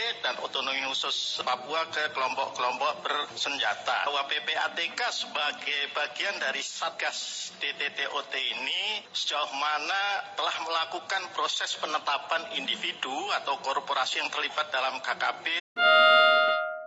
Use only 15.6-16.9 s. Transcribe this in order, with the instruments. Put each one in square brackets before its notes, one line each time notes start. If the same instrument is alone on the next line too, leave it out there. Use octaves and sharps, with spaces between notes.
[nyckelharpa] D#5 F5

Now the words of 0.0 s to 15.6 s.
dan otonomi khusus Papua ke kelompok-kelompok bersenjata. Bahwa PPATK sebagai bagian dari Satgas DTTOT ini sejauh mana telah melakukan proses penetapan individu atau korporasi yang terlibat dalam KKP